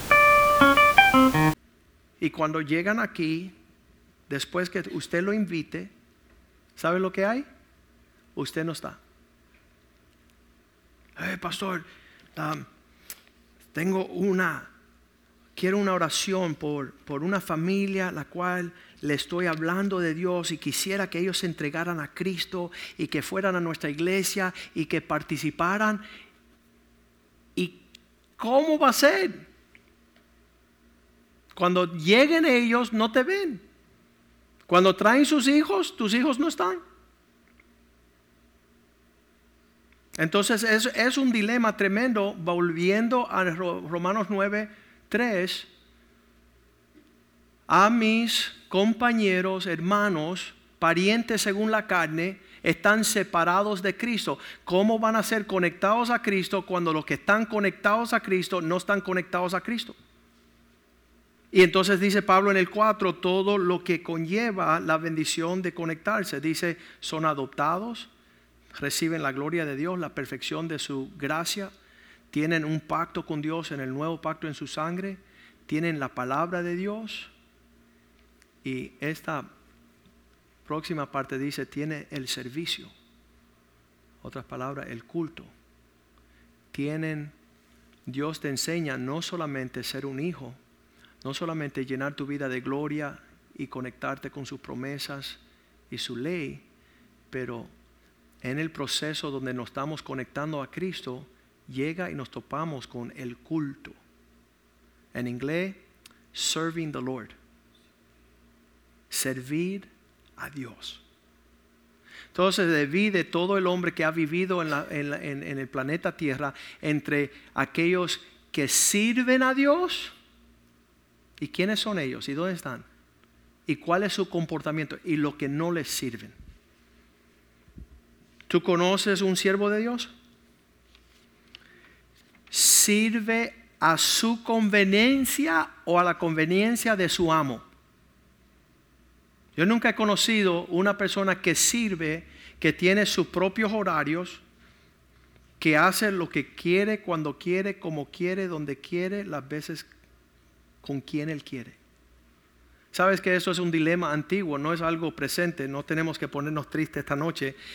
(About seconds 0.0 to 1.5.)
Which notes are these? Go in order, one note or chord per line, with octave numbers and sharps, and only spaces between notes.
D5
C#4
D5
G5
C4
D#3